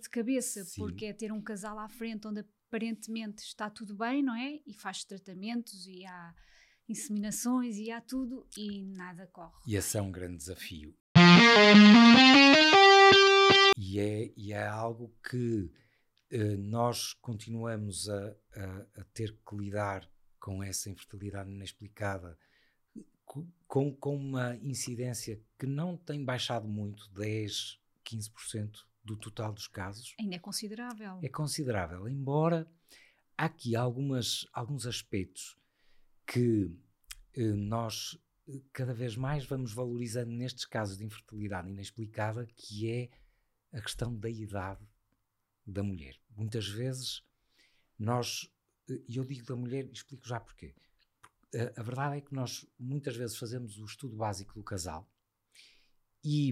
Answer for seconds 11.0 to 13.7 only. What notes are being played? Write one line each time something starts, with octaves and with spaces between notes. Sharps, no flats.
F3
A#3
G#3
G#3
A#3
C4
C#4
D#4
G4
G4
G4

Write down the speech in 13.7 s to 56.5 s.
e é, e é algo que eh, nós continuamos a, a, a, ter que lidar com essa infertilidade inexplicada com, com uma incidência que não tem baixado muito, 10, 15% do total dos casos. Ainda é considerável. É considerável, embora há aqui algumas, alguns aspectos que eh, nós eh, cada vez mais vamos valorizando nestes casos de infertilidade inexplicada, que é a questão da idade da mulher. Muitas vezes nós, e eu digo da mulher, explico já porquê. a, a verdade é que nós muitas vezes fazemos o estudo básico do casal e